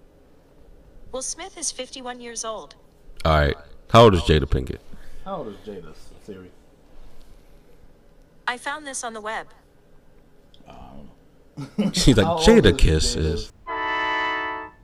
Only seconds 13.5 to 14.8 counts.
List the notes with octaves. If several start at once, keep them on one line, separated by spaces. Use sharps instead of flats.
D#4 E4 F#4 A4 A5 B5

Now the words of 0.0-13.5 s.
Will Smith is 51 years old. All right. How old is Jada Pinkett? How old is Jada, Siri? I found this on the web. She's like How Jada is Kiss Jada is.